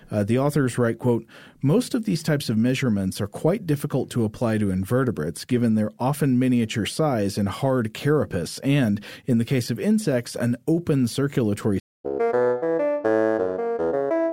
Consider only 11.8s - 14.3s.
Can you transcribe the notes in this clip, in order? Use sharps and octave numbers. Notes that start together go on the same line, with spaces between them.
C#2
A#3
B2
E3
D4
A2
F#2
A#3
E2
C#3
E4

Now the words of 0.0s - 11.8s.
Uh, the authors write, quote, most of these types of measurements are quite difficult to apply to invertebrates given their often miniature size and hard carapace and, in the case of insects, an open circulatory